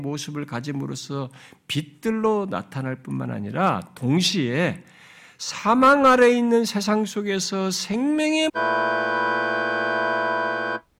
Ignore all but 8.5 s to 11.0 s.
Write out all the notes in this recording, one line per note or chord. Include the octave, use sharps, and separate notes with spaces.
A#2 A3 E4 B4 G6